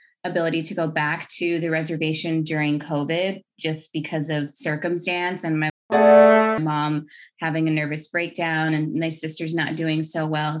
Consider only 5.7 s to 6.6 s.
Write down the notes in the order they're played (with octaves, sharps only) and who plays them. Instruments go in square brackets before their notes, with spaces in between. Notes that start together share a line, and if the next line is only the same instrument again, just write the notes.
[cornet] A3 [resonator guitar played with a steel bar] G#4 D5 F#5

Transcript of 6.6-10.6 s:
mom having a nervous breakdown and my sister's not doing so well.